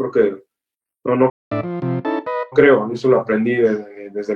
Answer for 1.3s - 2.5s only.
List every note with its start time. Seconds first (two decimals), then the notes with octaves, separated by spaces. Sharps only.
1.51 A2 D4 D5 E5
1.63 F3
1.82 C3 F3
2.05 C#4 D#4 E4 A4 A5
2.26 B4 D#5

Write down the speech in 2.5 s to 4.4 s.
creo, eso lo aprendí desde,